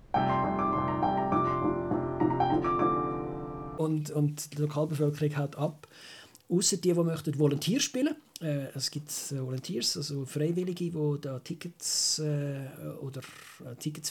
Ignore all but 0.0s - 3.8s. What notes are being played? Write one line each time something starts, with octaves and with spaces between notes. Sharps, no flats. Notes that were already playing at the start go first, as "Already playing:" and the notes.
F2 C3 G3 G5
C6
F2 C3 G3 C6
D6
F2 C3 G3 C6
A#5
F2 C3 G3 G5
A#5
F2 C3 F3 D4 D6
C6
F2 C3 F3 D4
F2 C3 F3 D4
F2 C3 F3 D4 A#5
A#5
G5
D3 F3 C4 A#5
D6
D3 F3 C4 D6